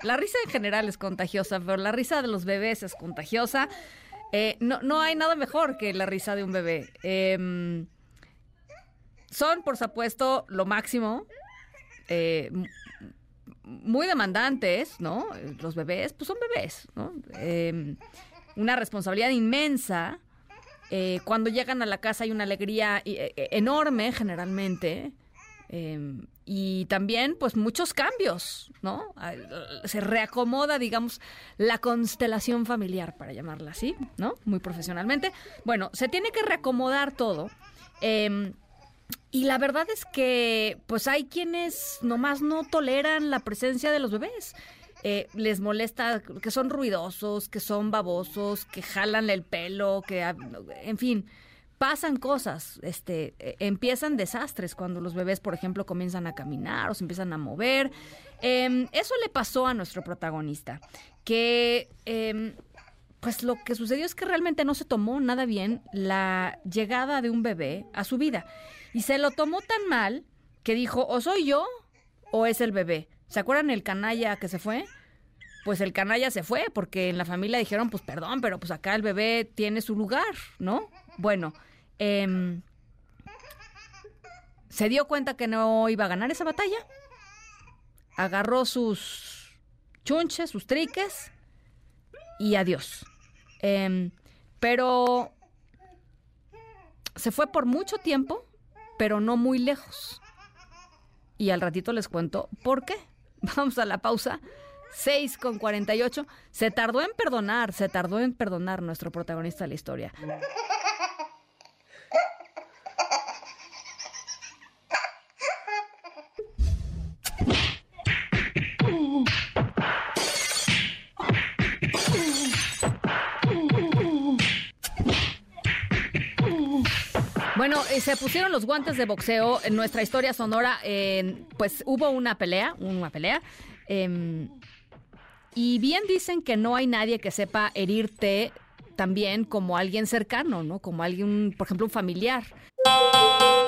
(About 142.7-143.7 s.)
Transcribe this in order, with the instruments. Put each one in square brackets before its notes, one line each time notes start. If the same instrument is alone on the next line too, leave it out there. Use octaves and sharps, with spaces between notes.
[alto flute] C5
[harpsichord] C4
[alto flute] B4
[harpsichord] C4
[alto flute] A4
[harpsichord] C4 [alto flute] B4